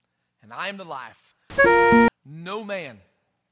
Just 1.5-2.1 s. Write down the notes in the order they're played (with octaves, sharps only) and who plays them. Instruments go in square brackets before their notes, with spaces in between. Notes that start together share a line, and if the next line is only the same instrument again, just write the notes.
[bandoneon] C#5
[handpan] F4 [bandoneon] A#4
[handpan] A#3